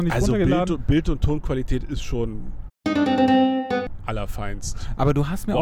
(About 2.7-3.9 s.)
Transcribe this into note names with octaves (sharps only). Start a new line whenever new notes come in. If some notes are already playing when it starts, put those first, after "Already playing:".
D#4
D4
C4
C4
C4
B3